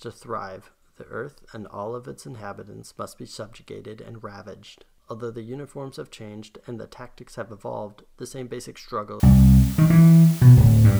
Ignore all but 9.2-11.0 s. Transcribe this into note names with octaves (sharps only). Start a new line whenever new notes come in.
C2
D#3
E3
B2
D1
G2